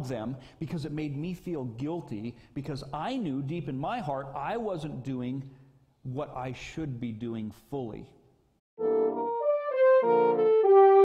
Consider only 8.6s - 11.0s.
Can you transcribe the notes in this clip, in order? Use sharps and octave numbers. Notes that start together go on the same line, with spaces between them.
E2 E3 G3 A#3 D4 A4
A#4
D5
C5
D3 F3 A#3 A#4
A4
G4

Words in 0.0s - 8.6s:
them because it made me feel guilty because I knew deep in my heart I wasn't doing what I should be doing fully.